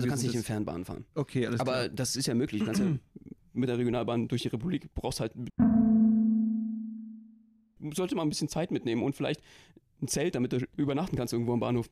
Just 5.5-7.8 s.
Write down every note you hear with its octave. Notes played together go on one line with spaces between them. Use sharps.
A3 B3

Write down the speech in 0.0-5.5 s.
Also kannst sind nicht in das- Fernbahn fahren. Okay, alles Aber klar. das ist ja möglich. Du kannst ja mit der Regionalbahn durch die Republik, brauchst halt,